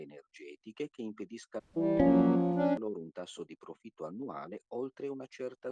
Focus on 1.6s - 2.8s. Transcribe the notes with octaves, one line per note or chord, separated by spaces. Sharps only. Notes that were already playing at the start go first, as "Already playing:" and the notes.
E3 G3
F3 F#3 A#3 C#4
C#4 D4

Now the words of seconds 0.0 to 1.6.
energetiche che impedisca